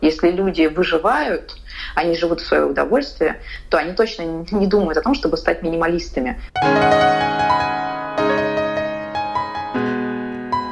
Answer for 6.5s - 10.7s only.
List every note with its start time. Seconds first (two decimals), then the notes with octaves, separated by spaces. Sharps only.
6.56 F#5
6.62 D#3 G#3 C#4 G#5
6.76 D#5
6.82 F#5
6.91 D#5
7.01 F#5
7.21 G#5
7.39 G#5
7.50 B5
7.60 G#5
8.18 C#3 G#3 D#4 D#5
8.29 C#5
8.38 D#5
8.57 D#5
8.77 D#5
9.15 G#5
9.35 B5
9.55 G#5
9.74 B2 G#3 B3
10.52 B5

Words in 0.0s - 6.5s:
Если люди выживают, они живут в свое удовольствие, то они точно не думают о том, чтобы стать минималистами.